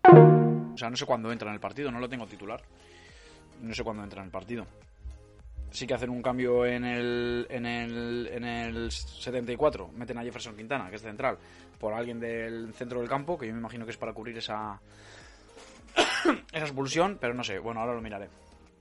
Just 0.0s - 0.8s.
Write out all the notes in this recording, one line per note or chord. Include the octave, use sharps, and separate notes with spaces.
D#3 A#3 F4 F#4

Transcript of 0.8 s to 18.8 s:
sea, no sé cuándo entra en el partido, no lo tengo titular. No sé cuándo entra en el partido. Sí que hacen un cambio en el, en el, en el 74. Meten a Jefferson Quintana, que es central, por alguien del centro del campo, que yo me imagino que es para cubrir esa, esa expulsión, pero no sé. Bueno, ahora lo miraré.